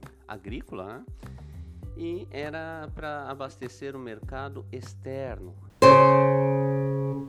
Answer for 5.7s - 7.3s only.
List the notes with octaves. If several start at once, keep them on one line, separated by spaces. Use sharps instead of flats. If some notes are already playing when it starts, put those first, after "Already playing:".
C#3 C5